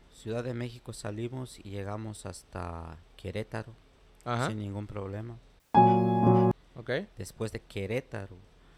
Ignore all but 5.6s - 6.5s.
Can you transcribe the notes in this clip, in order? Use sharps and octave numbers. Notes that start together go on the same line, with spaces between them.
A#2 F#3 G#5
A#2 F#3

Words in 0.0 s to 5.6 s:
Ciudad de México salimos y llegamos hasta Querétaro sin ningún problema.